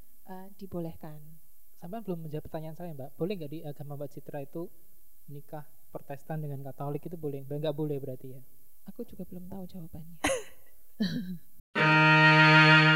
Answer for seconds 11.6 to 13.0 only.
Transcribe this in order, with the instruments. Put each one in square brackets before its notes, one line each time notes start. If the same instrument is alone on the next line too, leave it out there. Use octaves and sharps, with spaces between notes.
[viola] D#3